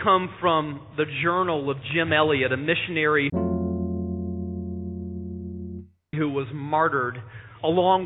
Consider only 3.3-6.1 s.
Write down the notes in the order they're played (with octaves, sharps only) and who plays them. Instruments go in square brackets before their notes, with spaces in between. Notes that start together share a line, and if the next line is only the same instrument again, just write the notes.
[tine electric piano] F2 F#3 A3 F4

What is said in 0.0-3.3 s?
come from the journal of Jim Elliot, a missionary